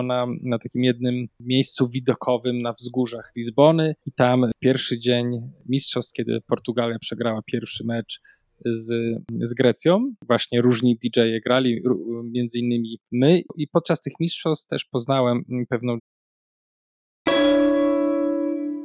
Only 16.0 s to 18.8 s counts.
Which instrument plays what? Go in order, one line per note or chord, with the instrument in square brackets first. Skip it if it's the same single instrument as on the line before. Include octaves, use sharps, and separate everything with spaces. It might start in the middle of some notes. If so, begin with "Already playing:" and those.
[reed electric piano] D4 [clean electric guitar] E4 C#5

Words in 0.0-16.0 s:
na, na takim jednym miejscu widokowym na wzgórzach Lizbony i tam pierwszy dzień mistrzostw, kiedy Portugalia przegrała pierwszy mecz z, z Grecją. Właśnie różni DJ-e grali, między innymi my. I podczas tych mistrzostw też poznałem pewną